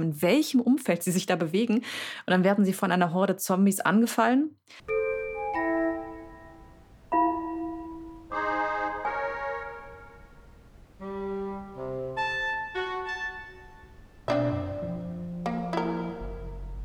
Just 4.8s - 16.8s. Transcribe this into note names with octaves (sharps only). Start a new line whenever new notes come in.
A4 C5 D7
G#5
E4 G5 B5 A#6
E4 F5 B5
D#4 G#4 C5 D6
A#4 C#5 G#5
G3
C3
A5
F#4
A5
B2 C4 D4 E5
F#2
F3
A#3
E4 A#4
F#1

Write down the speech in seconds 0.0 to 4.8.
in welchem Umfeld sie sich da bewegen. Und dann werden sie von einer Horde Zombies angefallen